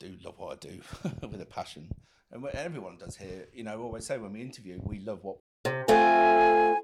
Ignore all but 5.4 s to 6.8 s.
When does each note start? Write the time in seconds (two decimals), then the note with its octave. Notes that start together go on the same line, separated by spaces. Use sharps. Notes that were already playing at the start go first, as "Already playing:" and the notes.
5.65 C3
5.88 A3 C4 F4 G#5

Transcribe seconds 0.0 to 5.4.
do love what I do with a passion, and what everyone does here, you know, always say when we interview, we love what